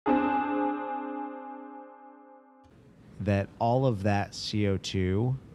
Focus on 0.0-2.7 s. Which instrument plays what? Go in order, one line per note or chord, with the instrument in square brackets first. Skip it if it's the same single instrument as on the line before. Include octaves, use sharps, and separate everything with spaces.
[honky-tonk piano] C4 D4 G#4